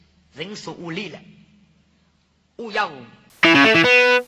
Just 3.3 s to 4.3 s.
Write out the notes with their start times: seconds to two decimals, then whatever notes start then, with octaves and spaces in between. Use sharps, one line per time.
3.45 E3
3.55 C#3
3.65 A3
3.75 E3
3.84 B3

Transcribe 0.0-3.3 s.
人数无力了，我要